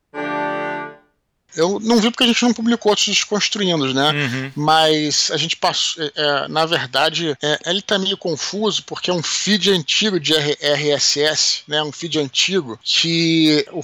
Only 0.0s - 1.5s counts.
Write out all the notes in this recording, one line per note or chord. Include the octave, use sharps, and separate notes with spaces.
D3 F3 A3 D4 G4